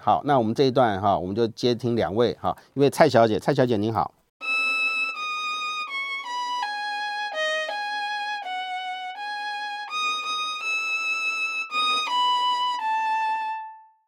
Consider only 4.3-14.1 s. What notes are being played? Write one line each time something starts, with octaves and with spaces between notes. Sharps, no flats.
E6
D#6
C#6
B5
G#5
D#5
G#5
F#5
G#5
D#6
D#6
E6
D#6
B5
A5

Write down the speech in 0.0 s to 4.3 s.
好，那我们这一段哈，我们就接听两位哈，一位蔡小姐，蔡小姐您好，